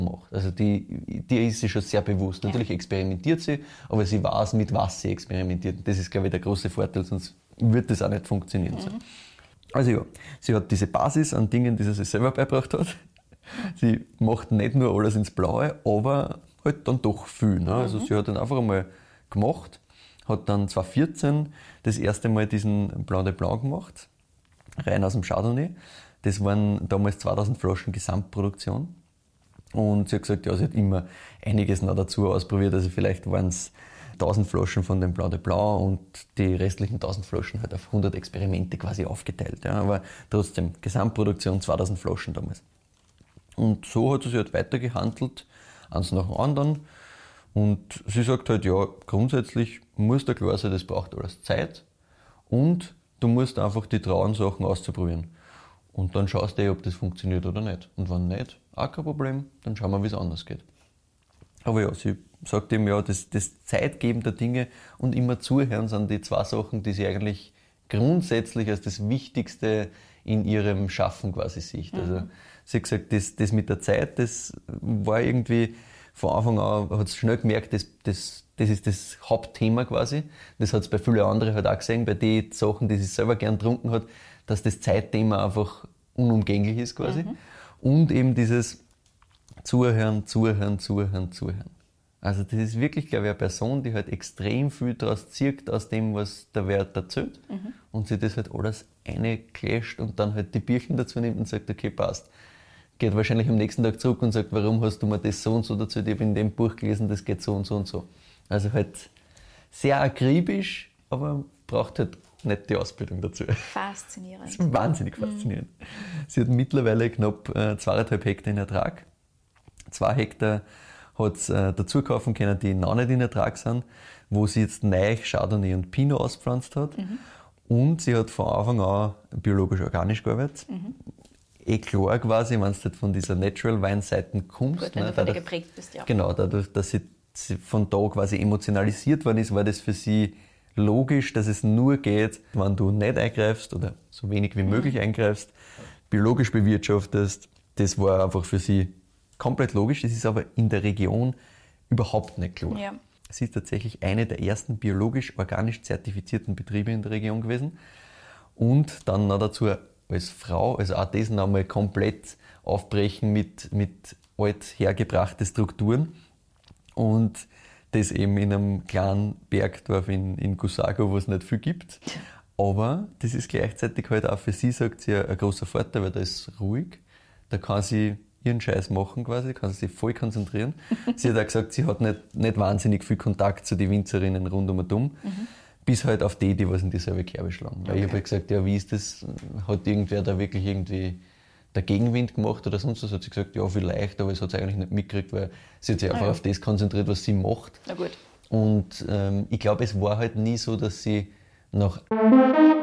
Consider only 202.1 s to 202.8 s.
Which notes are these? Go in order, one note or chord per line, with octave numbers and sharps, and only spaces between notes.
A3
C4
D#4